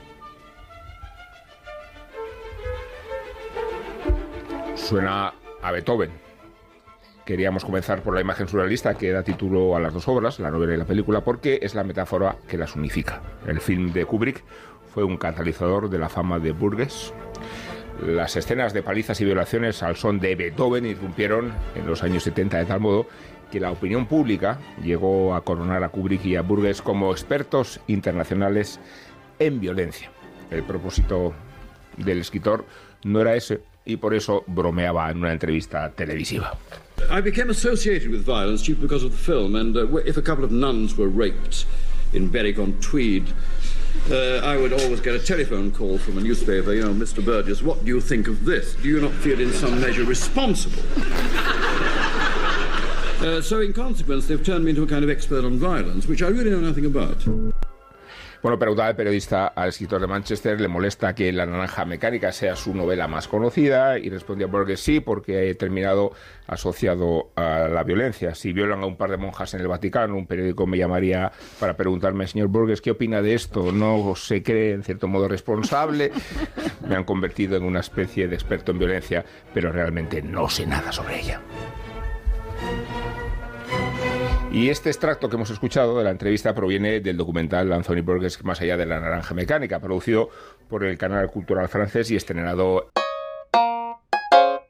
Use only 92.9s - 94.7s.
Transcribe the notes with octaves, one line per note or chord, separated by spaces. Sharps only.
C#5 D#5
A#3
G#5
C#4 G#4 C5 F5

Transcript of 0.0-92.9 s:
Suena a Beethoven. Queríamos comenzar por la imagen surrealista que da título a las dos obras, la novela y la película, porque es la metáfora que las unifica. El film de Kubrick fue un catalizador de la fama de Burgess. Las escenas de palizas y violaciones al son de Beethoven irrumpieron en los años 70 de tal modo que la opinión pública llegó a coronar a Kubrick y a Burgess como expertos internacionales en violencia. El propósito del escritor no era ese y por eso bromeaba en una entrevista televisiva. I became associated with violence chiefly because of the film, and uh, if a couple of nuns were raped in Berwick-on-Tweed, uh, I would always get a telephone call from a newspaper, you know, Mr. Burgess, what do you think of this? Do you not feel in some measure responsible? Uh, so, in consequence, they've turned me into a kind of expert on violence, which I really know nothing about. Bueno, preguntaba el periodista al escritor de Manchester, ¿le molesta que La Naranja Mecánica sea su novela más conocida? Y respondía Burgess sí, porque he terminado asociado a la violencia. Si violan a un par de monjas en el Vaticano, un periódico me llamaría para preguntarme, señor Burgess, ¿qué opina de esto? ¿No se cree en cierto modo responsable? Me han convertido en una especie de experto en violencia, pero realmente no sé nada sobre ella. Y este extracto que hemos escuchado de la entrevista proviene del documental Anthony Burgess Más allá de la naranja mecánica, producido por el canal cultural francés y estrenado